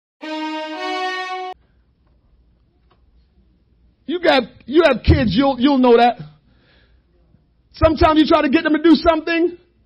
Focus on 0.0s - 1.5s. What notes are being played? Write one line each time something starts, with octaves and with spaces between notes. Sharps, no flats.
D#4
F#4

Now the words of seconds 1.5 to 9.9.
You got, you have kids, you'll, you'll know that. Sometimes you try to get them to do something,